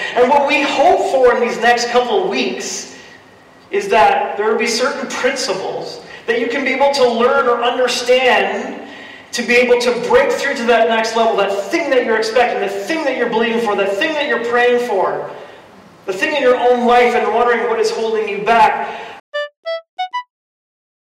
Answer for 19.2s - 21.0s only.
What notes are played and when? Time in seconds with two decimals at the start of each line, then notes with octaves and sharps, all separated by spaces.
19.34 D5
19.66 E5
19.99 F#5
20.14 B5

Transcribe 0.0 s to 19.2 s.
And what we hope for in these next couple of weeks is that there will be certain principles that you can be able to learn or understand to be able to break through to that next level, that thing that you're expecting, the thing that you're believing for, the thing that you're praying for the thing in your own life and wondering what is holding you back.